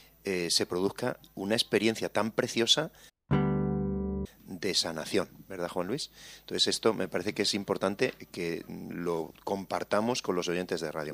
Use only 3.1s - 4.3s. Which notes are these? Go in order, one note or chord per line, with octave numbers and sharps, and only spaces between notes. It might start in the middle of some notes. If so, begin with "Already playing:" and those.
D2 D3 G3 B3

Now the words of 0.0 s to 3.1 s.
eh, se produzca una experiencia tan preciosa